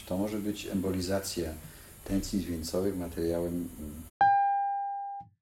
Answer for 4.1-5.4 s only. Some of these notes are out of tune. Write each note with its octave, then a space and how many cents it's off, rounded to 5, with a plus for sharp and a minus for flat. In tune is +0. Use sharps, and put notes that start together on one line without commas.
G5 +35